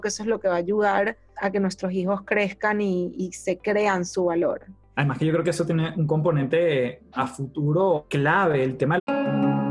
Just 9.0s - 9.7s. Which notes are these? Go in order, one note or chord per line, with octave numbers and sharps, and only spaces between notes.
C#4
C#2
C#3